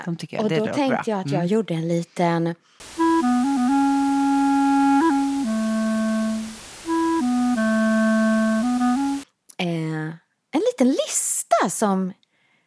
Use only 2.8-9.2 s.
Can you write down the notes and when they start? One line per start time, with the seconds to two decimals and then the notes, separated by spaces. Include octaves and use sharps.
2.99 E4
3.22 B3
3.44 C#4
3.57 B3
3.69 C#4
5.01 E4
5.10 C#4
5.44 A3
6.86 E4
7.20 B3
7.56 A3
8.63 B3
8.79 B3
8.97 C#4